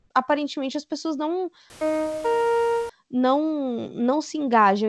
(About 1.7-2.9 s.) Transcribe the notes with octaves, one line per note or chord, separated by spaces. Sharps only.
D#4
A#4